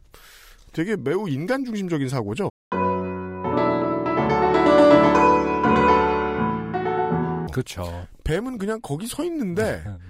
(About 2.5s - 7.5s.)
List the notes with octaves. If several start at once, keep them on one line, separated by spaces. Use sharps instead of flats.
F#2 F#3 B4
E2 B2 F#3 A4
D4
E4
E4
E4
D2 D3 F#3 A4
A4
F#4
E4
D4
D4
D2 D3 F#3 E4
A4
B4
D2 D3 F#3 B4
B4
A4
A2 E3
F#4
A4
F#4
E2 E3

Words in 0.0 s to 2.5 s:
되게 매우 인간 중심적인 사고죠.